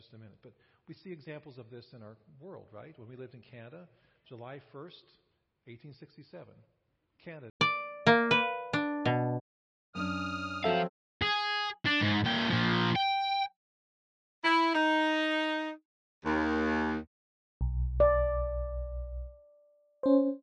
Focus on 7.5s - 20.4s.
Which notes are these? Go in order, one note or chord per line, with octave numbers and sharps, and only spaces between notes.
D5
A#3
B4
D4
B2
F#2 C#4 D4 D#6 F6
F3 F#3 C4 A4 E5 F5
G#4
D4
G#2
A#2 G5
A#2 F3
G5
E4
D#4
D#2
B1
D5
C#4 C5